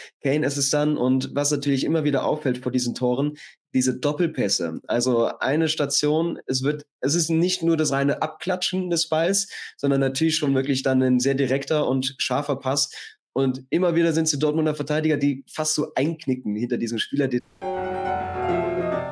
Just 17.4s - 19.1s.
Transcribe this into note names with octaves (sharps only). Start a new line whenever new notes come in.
F#3 G5
F#5
C2
F#5
C2 G5
F1 F#5
F1
B2
F5
F3 E5
F3
F3 D#5
C3 D5